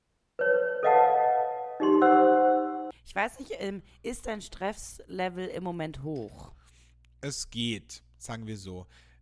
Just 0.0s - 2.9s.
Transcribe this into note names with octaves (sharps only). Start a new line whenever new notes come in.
B4 C#5
A4 B4 D#5 F5 F#5 A5
D#4 G4 C6
C5 F#5 E6